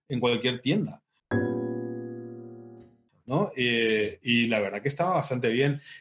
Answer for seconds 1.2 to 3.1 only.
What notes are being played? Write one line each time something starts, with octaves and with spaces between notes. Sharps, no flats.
A#2 G3 B3 C#4 G#6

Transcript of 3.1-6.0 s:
¿no? Eh, Y la verdad que estaba bastante bien.